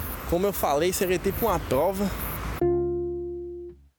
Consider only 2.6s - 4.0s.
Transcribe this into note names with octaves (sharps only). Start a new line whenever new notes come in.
C#2 F4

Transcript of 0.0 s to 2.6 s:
como eu falei, seria tipo uma prova.